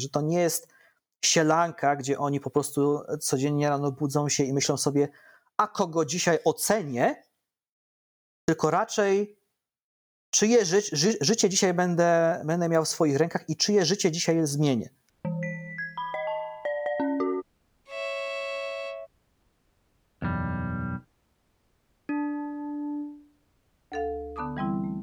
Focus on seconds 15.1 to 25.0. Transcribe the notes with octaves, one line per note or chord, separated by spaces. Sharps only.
E3
B6
G#6
B5
D#5
A5
D5
D5
C#4
F#4
C#5 E5
F#1 B1 E2 G3
D4
D2 A4 F5
D3 B3 A5 D6 D#6
E3 G3 C4 E4
A3